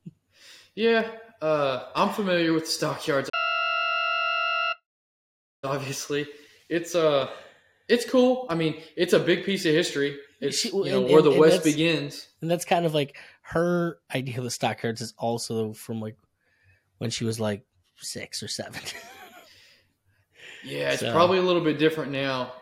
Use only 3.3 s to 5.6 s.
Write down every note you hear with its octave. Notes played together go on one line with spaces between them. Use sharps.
E5 F5 E6 F6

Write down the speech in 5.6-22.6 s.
Obviously, it's uh, it's cool. I mean, it's a big piece of history. It's She- you know and- where the and West begins. And that's kind of like her idea of the stockyards is also from like when she was like six or seven. Yeah, it's So- probably a little bit different now.